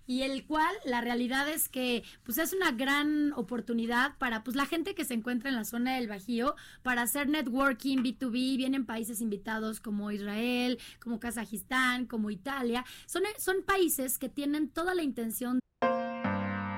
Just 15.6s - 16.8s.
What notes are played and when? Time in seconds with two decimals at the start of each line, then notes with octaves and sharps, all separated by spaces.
15.82 A#3 C5
16.24 G2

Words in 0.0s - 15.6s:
y el cual la realidad es que pues es una gran oportunidad para pues la gente que se encuentra en la zona del Bajío para hacer networking B2B, vienen países invitados como Israel, como Kazajistán, como Italia, son, son países que tienen toda la intención